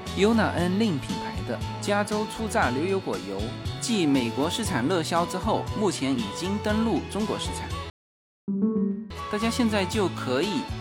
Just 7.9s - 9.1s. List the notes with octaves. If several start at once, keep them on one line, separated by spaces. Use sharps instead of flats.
G3
A3
G3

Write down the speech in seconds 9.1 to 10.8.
大家现在就可以